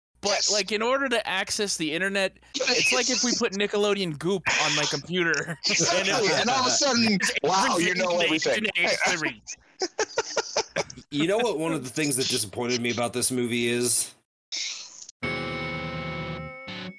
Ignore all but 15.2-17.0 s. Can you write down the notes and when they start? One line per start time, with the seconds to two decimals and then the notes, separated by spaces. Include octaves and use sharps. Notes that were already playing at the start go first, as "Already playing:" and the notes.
15.23 D#2 B2 E3 F#3 G#3 C4 C#7
16.68 F#3 D4